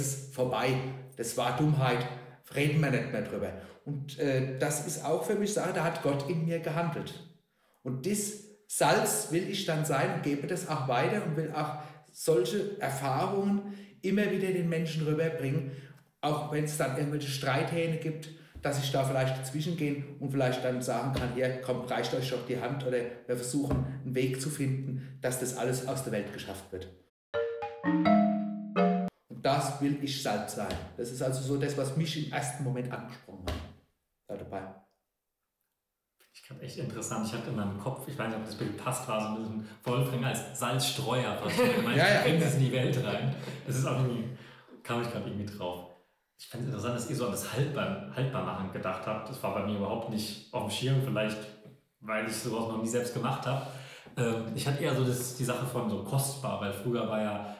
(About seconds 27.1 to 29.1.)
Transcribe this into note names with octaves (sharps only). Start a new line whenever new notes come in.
A#4 D5
G#5
F3 D4 D#4
G#3 E5 F5
F#3 G#4 B4 D5 F5